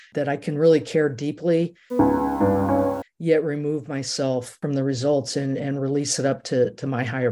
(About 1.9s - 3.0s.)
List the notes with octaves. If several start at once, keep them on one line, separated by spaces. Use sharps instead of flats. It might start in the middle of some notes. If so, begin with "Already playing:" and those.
Already playing: B3
C#2
G2 D4
C#4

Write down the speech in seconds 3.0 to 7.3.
yet remove myself from the results and, and release it up to, to my higher